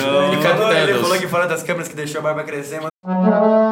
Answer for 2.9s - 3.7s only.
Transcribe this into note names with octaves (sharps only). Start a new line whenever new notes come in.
F#3
F#3
A3
G#3
A3